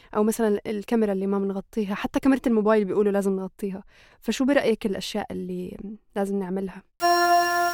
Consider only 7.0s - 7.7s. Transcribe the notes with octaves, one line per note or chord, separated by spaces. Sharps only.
F4 F6
F4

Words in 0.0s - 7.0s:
أو مثلا الكاميرا اللي ما بنغطيها حتى كاميرا الموبايل بيقولوا لازم نغطيها. فشو برأيك الأشياء اللي لازم نعملها؟